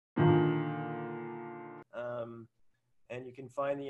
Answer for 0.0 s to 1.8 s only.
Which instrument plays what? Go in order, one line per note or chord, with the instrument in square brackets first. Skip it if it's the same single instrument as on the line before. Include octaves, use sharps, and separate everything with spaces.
[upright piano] A#2 D3 D#3 F3 A#3